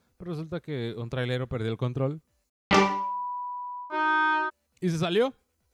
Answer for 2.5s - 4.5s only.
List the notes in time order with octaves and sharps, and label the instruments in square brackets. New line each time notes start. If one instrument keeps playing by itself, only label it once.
[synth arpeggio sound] G3 D4 G4 [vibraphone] B5
[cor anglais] D#4 [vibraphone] F#4